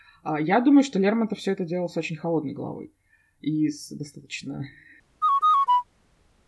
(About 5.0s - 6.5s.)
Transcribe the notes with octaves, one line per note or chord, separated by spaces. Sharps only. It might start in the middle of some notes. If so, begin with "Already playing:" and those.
D#6
C#6
D#6
C#6
B5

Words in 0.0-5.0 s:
А, я думаю, что Лермонтов все это делал с очень холодной головой и с достаточно